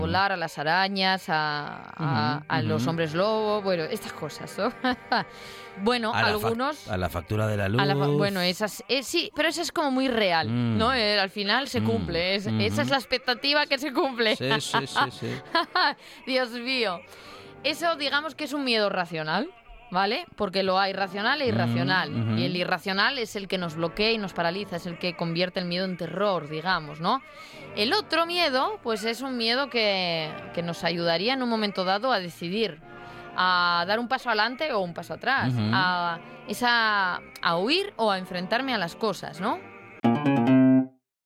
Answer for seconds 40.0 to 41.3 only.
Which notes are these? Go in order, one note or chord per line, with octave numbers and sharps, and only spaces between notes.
A#2
D3
C#3
A#2
C3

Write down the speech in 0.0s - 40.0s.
volar, a las arañas, a, a- los hombres lobo, bueno, estas cosas. ¿no? bueno, A la algunos... a la factura de la luz. la bueno, esas, eh, sí, pero eso es como muy real, Mm. ¿no? Eh, al final se Mm, cumple, es- esa es la expectativa que se cumple. Sí, sí, sí, sí. Dios mío. Eso digamos que es un miedo racional, ¿vale? Porque lo hay racional e irracional. Mm, ujú. Y el irracional es el que nos bloquea y nos paraliza, es el que convierte el miedo en terror, digamos, ¿no? El otro miedo, pues es un miedo que, que nos ayudaría en un momento dado a decidir, a dar un paso adelante o un paso atrás, Ujú. a, esa, a huir o a enfrentarme a las cosas, ¿no?